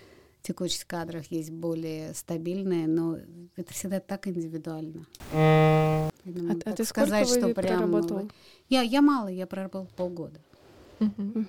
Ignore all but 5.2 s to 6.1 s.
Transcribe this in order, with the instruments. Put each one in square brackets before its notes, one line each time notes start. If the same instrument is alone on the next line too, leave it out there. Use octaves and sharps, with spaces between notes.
[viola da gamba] D#3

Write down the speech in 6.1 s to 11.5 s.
Поэтому А, а так ты сказать, что прям... Я, я мало, я проработала полгода. Мгм.